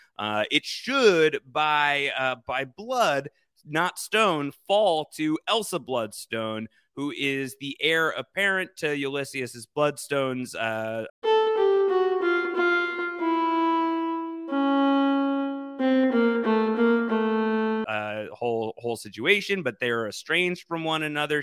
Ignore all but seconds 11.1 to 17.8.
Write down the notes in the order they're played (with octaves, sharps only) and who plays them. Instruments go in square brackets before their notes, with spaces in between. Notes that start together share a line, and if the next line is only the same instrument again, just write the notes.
[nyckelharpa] A4
G4
F#4
F4
F4
E4
C#4
C4
A#3
A3
A#3
A3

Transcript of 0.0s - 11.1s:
Uh, it should by uh, by blood, not stone, fall to Elsa Bloodstone, who is the heir apparent to Ulysses Bloodstone's uh,